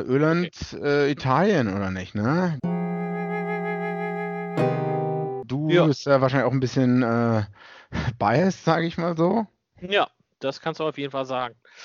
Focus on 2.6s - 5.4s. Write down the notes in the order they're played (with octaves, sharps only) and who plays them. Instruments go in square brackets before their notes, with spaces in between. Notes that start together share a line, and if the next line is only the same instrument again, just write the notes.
[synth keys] F3 [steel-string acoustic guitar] F#3 [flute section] G#4 E5 G5
[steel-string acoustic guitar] C3 B3 G4 [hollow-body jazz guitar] D#3 D#4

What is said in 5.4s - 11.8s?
Du ja. bist ja wahrscheinlich auch ein bisschen äh, biased, sage ich mal so. Ja, das kannst du auf jeden Fall sagen.